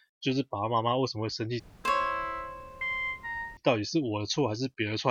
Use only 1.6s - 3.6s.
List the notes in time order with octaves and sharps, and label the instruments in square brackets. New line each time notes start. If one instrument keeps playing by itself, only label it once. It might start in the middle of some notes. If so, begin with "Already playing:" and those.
[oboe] E4 [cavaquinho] C5 C#5
[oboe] C6
A#5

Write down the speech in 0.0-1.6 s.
就是爸爸妈妈为什么会生气？